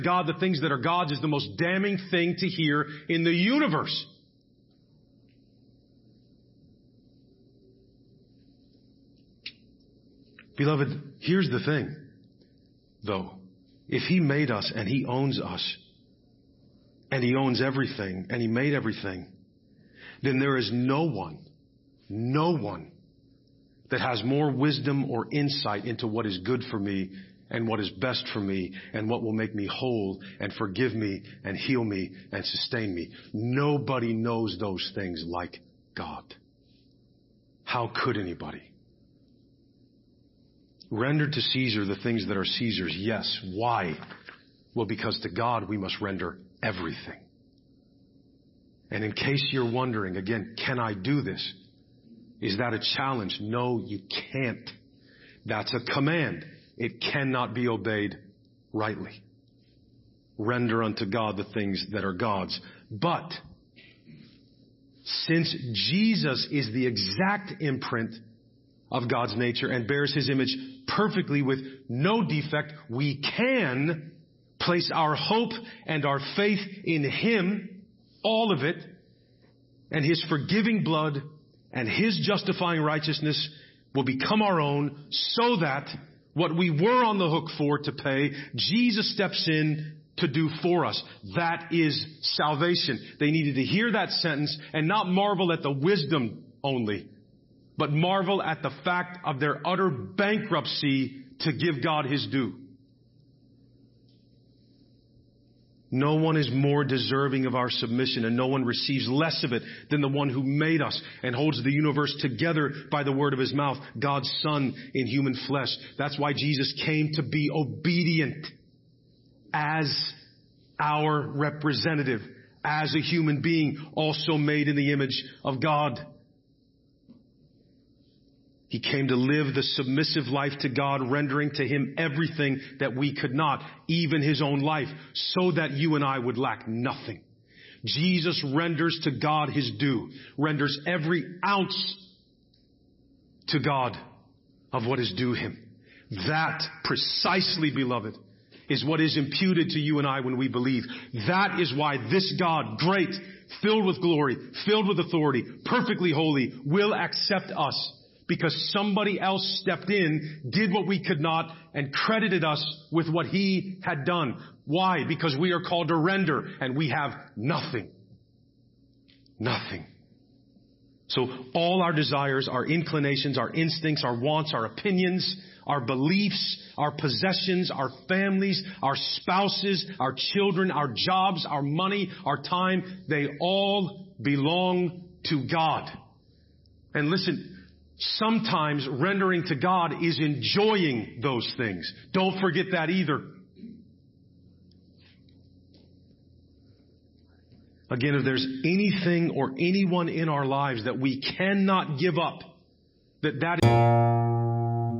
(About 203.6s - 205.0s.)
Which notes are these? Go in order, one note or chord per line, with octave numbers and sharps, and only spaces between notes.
A#2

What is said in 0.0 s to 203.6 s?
God the things that are God's is the most damning thing to hear in the universe. Beloved, here's the thing, though. If He made us and He owns us, and He owns everything, and He made everything, then there is no one, no one that has more wisdom or insight into what is good for me and what is best for me and what will make me whole and forgive me and heal me and sustain me. Nobody knows those things like God. How could anybody? Render to Caesar the things that are Caesar's. Yes. Why? Well, because to God we must render everything. And in case you're wondering, again, can I do this? Is that a challenge? No, you can't. That's a command. It cannot be obeyed rightly. Render unto God the things that are God's. But, since Jesus is the exact imprint of God's nature and bears His image perfectly with no defect, we can place our hope and our faith in Him, all of it, and His forgiving blood and His justifying righteousness will become our own so that what we were on the hook for to pay, Jesus steps in to do for us. That is salvation. They needed to hear that sentence and not marvel at the wisdom only, but marvel at the fact of their utter bankruptcy to give God His due. No one is more deserving of our submission and no one receives less of it than the one who made us and holds the universe together by the word of his mouth, God's son in human flesh. That's why Jesus came to be obedient as our representative, as a human being also made in the image of God. He came to live the submissive life to God, rendering to Him everything that we could not, even His own life, so that you and I would lack nothing. Jesus renders to God His due, renders every ounce to God of what is due him. That precisely, beloved, is what is imputed to you and I when we believe. That is why this God, great, filled with glory, filled with authority, perfectly holy, will accept us because somebody else stepped in, did what we could not, and credited us with what he had done. Why? Because we are called to render and we have nothing. Nothing. So all our desires, our inclinations, our instincts, our wants, our opinions, our beliefs, our possessions, our families, our spouses, our children, our jobs, our money, our time, they all belong to God. And listen, sometimes rendering to God is enjoying those things. Don't forget that either. Again, if there's anything or anyone in our lives that we cannot give up, that that